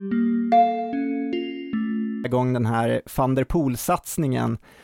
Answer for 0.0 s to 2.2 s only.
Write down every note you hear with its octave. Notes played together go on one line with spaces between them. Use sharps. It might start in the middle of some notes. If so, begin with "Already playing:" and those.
Already playing: G3 G4
A#3
A4 F5
C#4
F4
A3